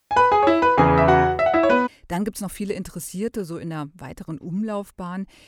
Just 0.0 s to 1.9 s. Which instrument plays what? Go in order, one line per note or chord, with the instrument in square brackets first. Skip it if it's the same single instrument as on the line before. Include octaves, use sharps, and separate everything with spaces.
[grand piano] G#5
B4 B5
G#4 G#5
C#5
E4 E5
B4 B5
E2 C#3 E3 G#4 G#5
E5
F#4 F#5
E5
F#5
E4 E5
C#5
B3 B4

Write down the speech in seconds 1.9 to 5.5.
Dann gibt es noch viele Interessierte, so in der weiteren Umlaufbahn,